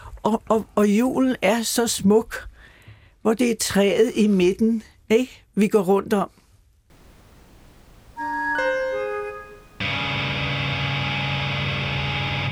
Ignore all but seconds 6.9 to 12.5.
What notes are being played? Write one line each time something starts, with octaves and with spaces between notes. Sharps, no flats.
D4 A#5 G#6
C5 F#6
G#4
G2 C#3